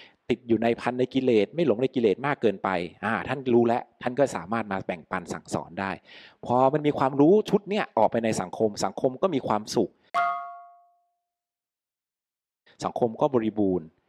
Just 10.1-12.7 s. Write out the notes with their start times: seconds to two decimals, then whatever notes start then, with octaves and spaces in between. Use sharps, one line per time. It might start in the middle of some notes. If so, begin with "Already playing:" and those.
10.14 F5 C#6 D#6 F6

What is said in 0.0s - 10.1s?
ติดอยู่ในพันในกิเลสไม่หลงในกิเลสมากเกินไปอ่าท่านรู้แล้วท่านก็สามารถมาแบ่งปันสั่งสอนได้พอมันมีความรู้ชุดเนี้ยออกไปในสังคม สังคมก็มีความสุข